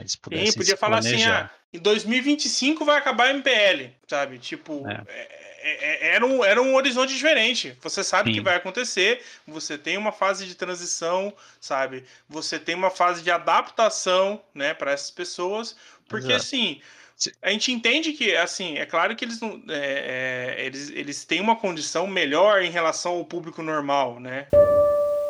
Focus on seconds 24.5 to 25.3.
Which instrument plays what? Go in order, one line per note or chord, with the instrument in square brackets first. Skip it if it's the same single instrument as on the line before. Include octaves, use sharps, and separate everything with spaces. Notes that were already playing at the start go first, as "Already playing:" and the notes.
[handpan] D5